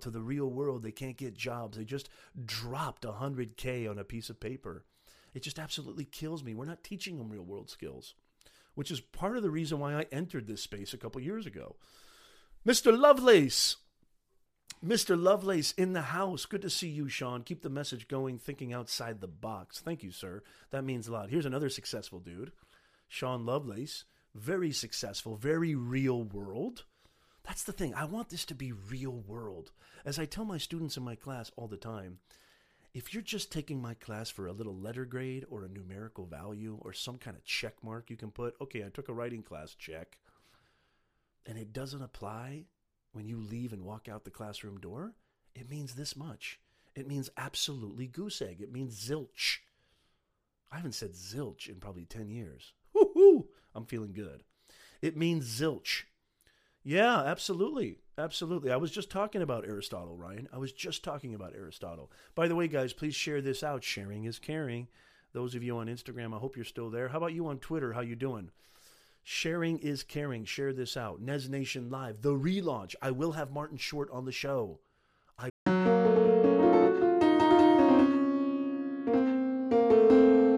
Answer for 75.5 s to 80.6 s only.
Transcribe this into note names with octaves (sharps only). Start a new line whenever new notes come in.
F#3
A#3
A3
A3
A#3
C#4
D#4
F4
A4
F#4
F4
D#4
D#4
F4
D#4
C#4
C4
C#4
A#3
C4
A#3
A3
C4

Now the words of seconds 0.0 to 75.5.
to the real world. They can't get jobs. They just dropped 100K on a piece of paper. It just absolutely kills me. We're not teaching them real world skills, which is part of the reason why I entered this space a couple years ago. Mr. Lovelace. Mr. Lovelace in the house. Good to see you, Sean. Keep the message going, thinking outside the box. Thank you, sir. That means a lot. Here's another successful dude, Sean Lovelace. Very successful, very real world. That's the thing. I want this to be real world. As I tell my students in my class all the time, if you're just taking my class for a little letter grade or a numerical value or some kind of check mark you can put, okay, I took a writing class, check, and it doesn't apply when you leave and walk out the classroom door, it means this much. It means absolutely goose egg. It means zilch. I haven't said zilch in probably 10 years. Woo-hoo! I'm feeling good. It means zilch. Yeah, absolutely. Absolutely. I was just talking about Aristotle, Ryan. I was just talking about Aristotle. By the way, guys, please share this out. Sharing is caring. Those of you on Instagram, I hope you're still there. How about you on Twitter? How you doing? Sharing is caring. Share this out. Nez Nation Live, the relaunch. I will have Martin Short on the show. I